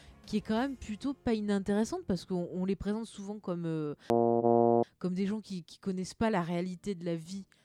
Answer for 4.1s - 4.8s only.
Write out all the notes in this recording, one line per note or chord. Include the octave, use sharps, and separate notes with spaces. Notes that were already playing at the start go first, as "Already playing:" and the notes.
Already playing: A#2
A#2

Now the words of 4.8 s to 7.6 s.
comme des gens qui, qui connaissent pas la réalité de la vie